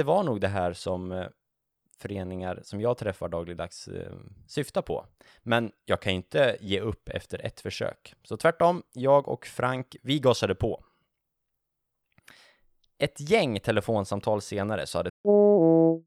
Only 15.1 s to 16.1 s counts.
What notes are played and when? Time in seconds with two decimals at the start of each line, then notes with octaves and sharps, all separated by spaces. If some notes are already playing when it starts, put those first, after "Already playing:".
15.27 G#3
15.58 E3